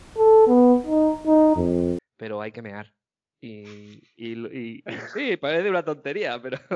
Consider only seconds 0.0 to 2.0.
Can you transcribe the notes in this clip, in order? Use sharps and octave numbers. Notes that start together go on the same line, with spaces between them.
A4
B3
D#4
D#4
F2